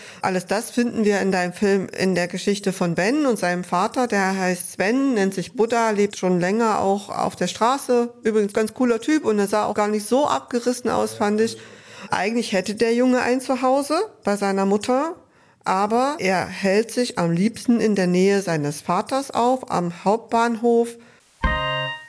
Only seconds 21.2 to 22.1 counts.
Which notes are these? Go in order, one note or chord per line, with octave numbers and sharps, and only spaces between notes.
C#3 C5 D#5 A#5